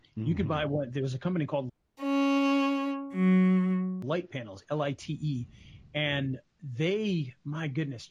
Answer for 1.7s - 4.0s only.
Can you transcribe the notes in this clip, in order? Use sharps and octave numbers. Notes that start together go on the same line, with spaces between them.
C#4
F#3